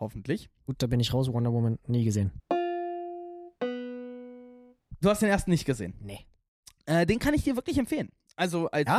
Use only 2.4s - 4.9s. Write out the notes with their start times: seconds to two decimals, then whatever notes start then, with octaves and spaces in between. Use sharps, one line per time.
2.51 F4
3.61 B3